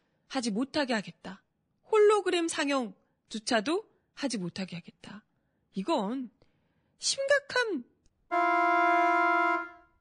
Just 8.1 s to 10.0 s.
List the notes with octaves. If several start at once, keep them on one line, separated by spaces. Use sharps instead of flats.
E4 F4 F5